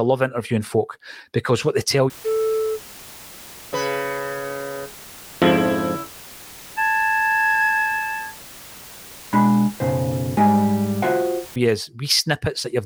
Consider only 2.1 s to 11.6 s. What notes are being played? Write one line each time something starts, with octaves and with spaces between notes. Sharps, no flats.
A4
C#3 B4
F2 G#2 C#3 F3 E4
A5 G#6
B2 G#3 D4 B5
B1 F#2 C#3 C5
G#2 G3 G#3 G#5
F4 F#4 C5 E5 F#5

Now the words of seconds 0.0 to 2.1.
I love interviewing folk because what they tell